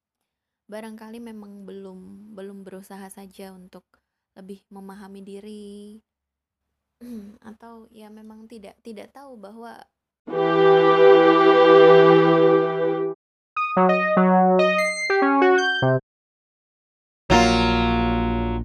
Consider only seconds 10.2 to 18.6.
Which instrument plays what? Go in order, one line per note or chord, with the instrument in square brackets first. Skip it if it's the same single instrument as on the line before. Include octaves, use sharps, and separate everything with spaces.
[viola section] E3 G4
[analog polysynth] D#6
F#3
D#5
F#3
D#5
C7
G4
C#4
F#4
G6
C3
[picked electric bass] A#1 A#3 [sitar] F#3 F4